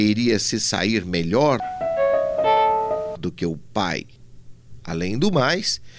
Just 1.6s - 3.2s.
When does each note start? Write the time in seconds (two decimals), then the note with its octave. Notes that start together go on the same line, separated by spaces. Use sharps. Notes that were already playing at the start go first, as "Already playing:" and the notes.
Already playing: F#5
1.81 E5
1.97 C#5
2.13 D#5
2.38 D#5
2.44 A4 C#5
2.91 D#5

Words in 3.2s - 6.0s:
do que o pai. Além do mais,